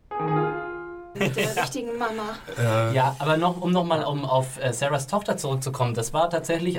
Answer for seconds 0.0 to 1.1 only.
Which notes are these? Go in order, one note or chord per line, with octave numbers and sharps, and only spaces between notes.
G#4
D#3
G#4
F4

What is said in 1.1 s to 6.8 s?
Mit der richtigen Mama. Äh, Ja, aber noch, um nochmal um auf äh, Sarahs Tochter zurückzukommen, das war tatsächlich